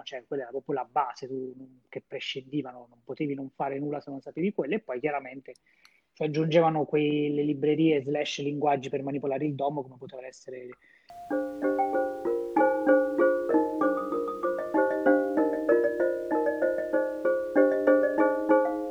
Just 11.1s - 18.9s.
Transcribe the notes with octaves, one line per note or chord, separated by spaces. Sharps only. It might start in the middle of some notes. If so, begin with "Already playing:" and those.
Already playing: F5
D4 G#4 C5
D4 G4 C5 D#5
G5
F4 G#4 C5
F4 A#4
D#4 G#4 C5 G#5
D4 G#4 C5
F4 G#4 C5
D#4 A#4 D#5
D4 G#4 C5 D6
D#6
F4 A#4 D#6
D#6
F4 C5 D6
D#5
D#4 G4 C5 D#5
D#5
D4 G4 C5 F5
D#4 A#4 D#5
D#5
F4 A#4 D5
D5
F4 C5 D#5
D#4 A#4 D#5
D5
F4 C5 D#5
D#5
D#4 G#4 C5 D5
F4 G#4 C5
D4 G4 C5 D#5
D#5
D4 G#4 C5 D#5
D5
D#4 G#4 C5 D#5
D#4 G#4 C5
F5